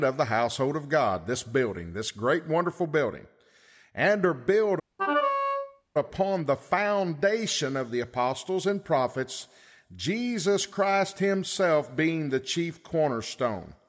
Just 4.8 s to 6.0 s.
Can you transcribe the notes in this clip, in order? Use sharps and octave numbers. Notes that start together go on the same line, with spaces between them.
G4
D4
D5
C#5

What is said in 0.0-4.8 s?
of the household of God, this building, this great wonderful building, and are built